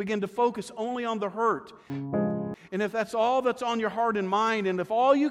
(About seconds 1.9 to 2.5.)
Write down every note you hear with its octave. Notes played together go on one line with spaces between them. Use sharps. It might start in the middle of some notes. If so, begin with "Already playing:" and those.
Already playing: C#3
F3 G#3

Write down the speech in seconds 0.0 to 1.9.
begin to focus only on the hurt,